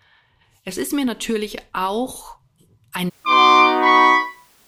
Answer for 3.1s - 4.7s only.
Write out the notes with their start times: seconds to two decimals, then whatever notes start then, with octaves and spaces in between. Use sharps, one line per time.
3.26 B3 D#4 F#4 C6 D6
3.80 B5 C#6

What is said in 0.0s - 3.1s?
Es ist mir natürlich auch ein